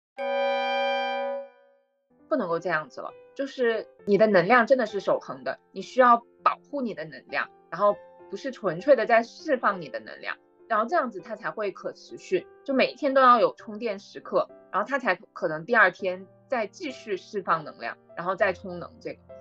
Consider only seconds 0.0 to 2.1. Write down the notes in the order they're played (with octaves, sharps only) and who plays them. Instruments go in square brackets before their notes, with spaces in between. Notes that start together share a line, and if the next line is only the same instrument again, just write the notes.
[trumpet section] B3 G5 [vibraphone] C#5